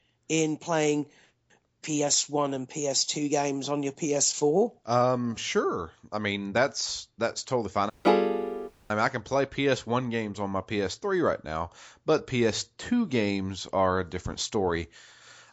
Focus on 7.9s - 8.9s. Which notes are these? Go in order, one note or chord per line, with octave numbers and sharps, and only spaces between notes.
G3 B3 F4 G#4 A4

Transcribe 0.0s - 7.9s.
in playing PS1 and PS2 games on your PS4? Um, sure. I mean, that's that's totally fine.